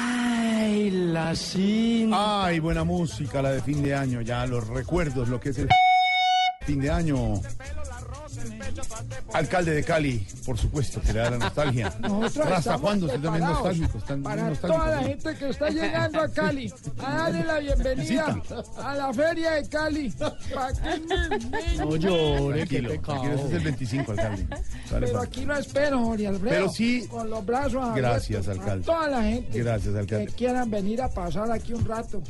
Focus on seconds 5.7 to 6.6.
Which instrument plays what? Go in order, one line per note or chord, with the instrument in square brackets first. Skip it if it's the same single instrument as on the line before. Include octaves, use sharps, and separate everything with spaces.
[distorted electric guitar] F#5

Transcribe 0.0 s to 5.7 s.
Ay, la cinta. Ay, buena música, la de fin de año, ya los recuerdos, lo que es el